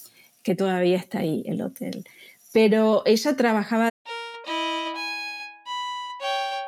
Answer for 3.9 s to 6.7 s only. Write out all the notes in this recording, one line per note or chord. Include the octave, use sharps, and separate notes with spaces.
A#4
E4 D#5
G#5
B5
C#5 G5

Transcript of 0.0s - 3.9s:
que todavía está ahí el hotel. Pero ella trabajaba